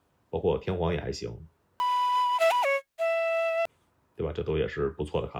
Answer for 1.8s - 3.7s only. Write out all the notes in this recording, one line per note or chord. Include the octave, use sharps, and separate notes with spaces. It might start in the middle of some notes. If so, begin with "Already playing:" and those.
Already playing: B5
E5
B5
C#5
E5